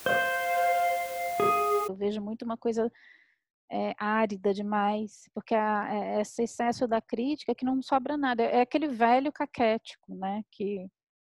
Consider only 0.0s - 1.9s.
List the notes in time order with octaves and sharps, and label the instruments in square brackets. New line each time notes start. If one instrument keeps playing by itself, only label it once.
[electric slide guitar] C5 [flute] F5
[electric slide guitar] G#4